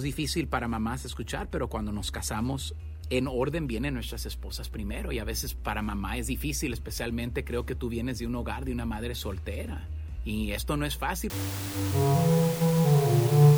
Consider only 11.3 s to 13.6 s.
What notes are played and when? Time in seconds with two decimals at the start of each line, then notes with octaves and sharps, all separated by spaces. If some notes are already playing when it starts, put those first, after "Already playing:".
Already playing: G2
11.71 G2
11.93 C#3
12.15 E3
12.61 E3
12.84 D3
12.95 C#3
13.06 A#2
13.28 D3